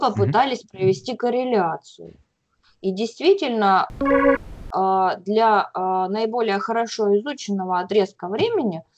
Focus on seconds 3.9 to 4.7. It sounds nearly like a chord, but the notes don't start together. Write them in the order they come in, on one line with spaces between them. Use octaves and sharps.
C#4 C#5 B4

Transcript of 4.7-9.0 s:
а, для а, наиболее хорошо изученного отрезка времени,